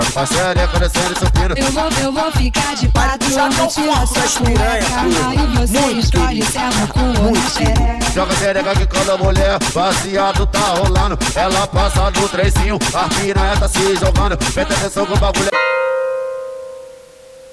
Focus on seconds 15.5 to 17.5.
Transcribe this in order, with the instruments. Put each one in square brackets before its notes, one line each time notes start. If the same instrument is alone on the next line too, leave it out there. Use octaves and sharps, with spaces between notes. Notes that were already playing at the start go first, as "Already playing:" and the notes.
[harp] B4 C5 D#5 A#5 C6 F6